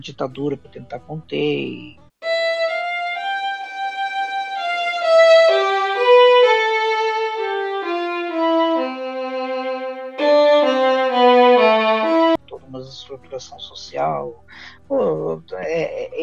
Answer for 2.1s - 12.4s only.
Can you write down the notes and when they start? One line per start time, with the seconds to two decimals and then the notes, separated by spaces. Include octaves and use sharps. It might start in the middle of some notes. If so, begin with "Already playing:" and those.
2.23 E5
2.70 F5
3.17 G5
3.63 G5
4.57 F5
5.04 E5
5.51 G4
5.97 B4
6.44 A4
7.37 G4
7.84 F4
8.31 E4
8.78 C4
10.18 D4
10.65 C4
11.12 B3
11.58 A3
12.05 E4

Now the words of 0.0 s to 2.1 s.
ditadura para tentar conter,